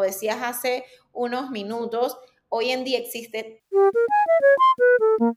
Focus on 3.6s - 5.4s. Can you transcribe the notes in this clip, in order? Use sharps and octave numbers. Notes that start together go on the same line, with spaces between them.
G4
A#4
G#5
E5
C#5
C6
B4
A4
A#3